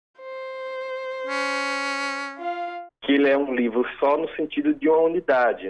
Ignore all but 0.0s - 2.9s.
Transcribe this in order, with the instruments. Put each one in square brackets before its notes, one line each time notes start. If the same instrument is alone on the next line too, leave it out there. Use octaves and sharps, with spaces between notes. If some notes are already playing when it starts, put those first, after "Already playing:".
[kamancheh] C5
[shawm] C#4
[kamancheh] F4 F5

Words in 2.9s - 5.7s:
que ele é um livro só no sentido de uma unidade,